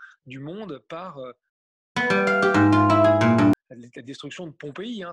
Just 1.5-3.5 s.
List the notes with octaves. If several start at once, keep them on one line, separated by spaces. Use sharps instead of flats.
B3
G3
F5
G4
G#2
F4
E4
G#4
A#2
G2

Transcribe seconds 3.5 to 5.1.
la destruction de Pompéi. Hein.